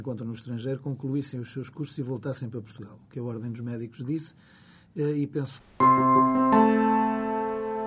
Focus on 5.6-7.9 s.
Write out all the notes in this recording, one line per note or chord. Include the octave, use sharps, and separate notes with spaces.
C3 C6
C3
C3
C4
A3 A5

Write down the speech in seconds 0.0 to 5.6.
encontram no estrangeiro concluíssem os seus cursos e voltassem para Portugal. O que a Ordem dos Médicos disse, eh, e penso